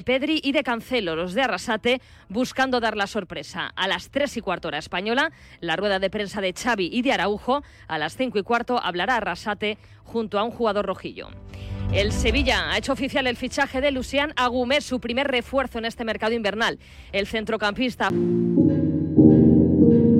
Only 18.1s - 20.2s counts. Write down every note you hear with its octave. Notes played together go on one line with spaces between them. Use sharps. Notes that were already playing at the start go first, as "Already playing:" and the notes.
Already playing: A#1 A#2 F3
F2 D#3 C#4
F1 D#2 D#3 A#3
G#2 D#3 A#3